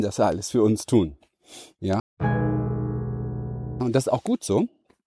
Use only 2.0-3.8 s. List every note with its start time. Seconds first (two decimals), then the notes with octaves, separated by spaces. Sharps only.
2.20 D#1 B1 G#3 G#5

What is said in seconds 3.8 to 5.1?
und das ist auch gut so.